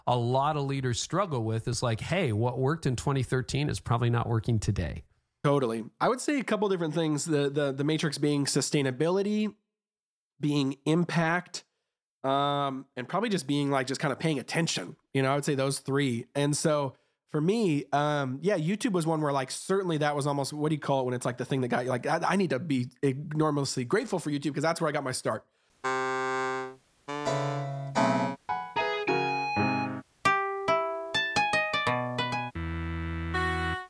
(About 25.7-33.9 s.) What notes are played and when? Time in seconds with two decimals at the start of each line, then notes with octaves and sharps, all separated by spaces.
25.84 C3
27.08 D3
27.26 C#3 E4 B4
27.95 B1 C#3 A3 C4
28.49 F#5 G#5 B5
28.76 G#4 B4 E5 A#5
29.08 C#3 F#4 A#4 G#5
29.56 G#2 C3
30.25 G4
30.68 E4
31.14 A5
31.36 G#5
31.53 D#5
31.73 D5
31.87 B2
32.18 B4
32.32 G#5
32.55 E2
33.34 F#4